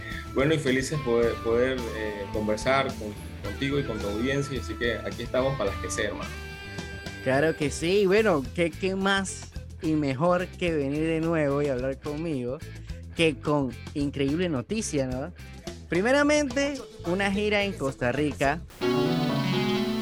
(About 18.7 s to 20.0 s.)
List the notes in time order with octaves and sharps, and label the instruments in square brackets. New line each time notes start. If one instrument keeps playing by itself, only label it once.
[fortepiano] B2 [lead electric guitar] C#4
[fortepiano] D3
[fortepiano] E3 [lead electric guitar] B3
[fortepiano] D3
[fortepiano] C#3 [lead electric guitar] A3
[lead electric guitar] F#3
[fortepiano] B2 [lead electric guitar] G#3
[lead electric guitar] A3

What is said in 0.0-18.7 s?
Bueno y felices poder, poder eh, conversar con- contigo y con tu audiencia, así que aquí estamos para las que sea, hermano. Claro que sí. Bueno, ¿qué, qué más y mejor que venir de nuevo y hablar conmigo que con increíble noticia, ¿no? Primeramente, una gira en Costa Rica.